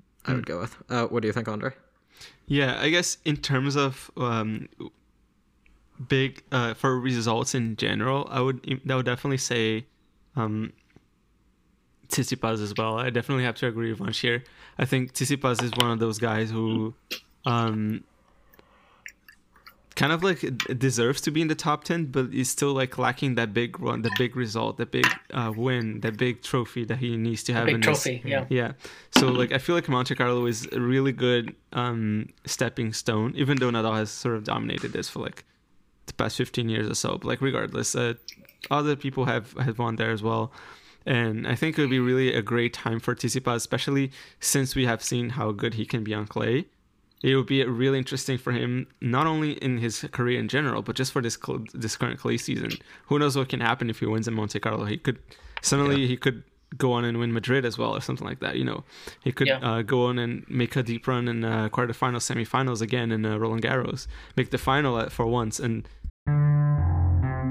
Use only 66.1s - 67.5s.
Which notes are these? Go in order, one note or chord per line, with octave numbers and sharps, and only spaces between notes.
D3
F1
C3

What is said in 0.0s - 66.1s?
I would hmm. go with. Uh, what do you think, Andre? Yeah, I guess in terms of um, big uh, for results in general, I would I would definitely say um, Tsitsipas as well. I definitely have to agree with here. I think Tsitsipas is one of those guys who um, kind of like deserves to be in the top 10 but is still like lacking that big run the big result the big uh, win the big trophy that he needs to have big in trophy his, yeah. Yeah. So like i feel like monte carlo is a really good um, stepping stone even though nadal has sort of dominated this for like the past 15 years or so. But like regardless uh, other people have have won there as well. And I think it would be really a great time for Tsitsipas, especially since we have seen how good he can be on clay it would be really interesting for him, not only in his career in general, but just for this this current clay season. Who knows what can happen if he wins in Monte Carlo? He could suddenly yeah. he could go on and win Madrid as well, or something like that. You know, he could yeah. uh, go on and make a deep run in uh, quarterfinals, semifinals again in uh, Roland Garros, make the final at, for once, and